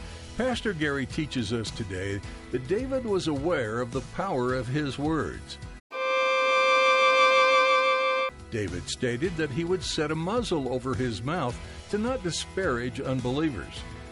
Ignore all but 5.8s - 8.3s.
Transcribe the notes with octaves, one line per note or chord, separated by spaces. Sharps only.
C5 D6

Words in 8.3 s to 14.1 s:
David stated that he would set a muzzle over his mouth to not disparage unbelievers.